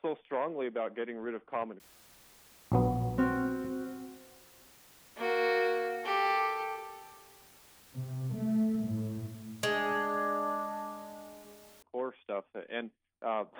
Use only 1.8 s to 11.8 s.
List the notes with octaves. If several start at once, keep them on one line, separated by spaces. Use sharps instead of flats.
A#1 F#3 B3
C4 F#4 F6
A#3 F#4
G4 A4
C3
A3
A2
G#3 D4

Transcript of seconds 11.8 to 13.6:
Core stuff. And uh,